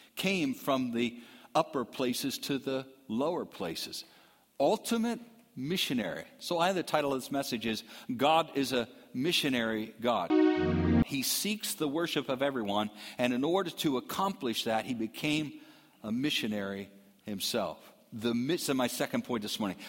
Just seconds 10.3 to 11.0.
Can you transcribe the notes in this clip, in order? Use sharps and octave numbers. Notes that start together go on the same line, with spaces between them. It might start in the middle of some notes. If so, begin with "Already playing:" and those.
Already playing: D#4 F#4
F2 D#3 A#3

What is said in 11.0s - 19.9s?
He seeks the worship of everyone, and in order to accomplish that, he became a missionary himself. The, is my second point this morning.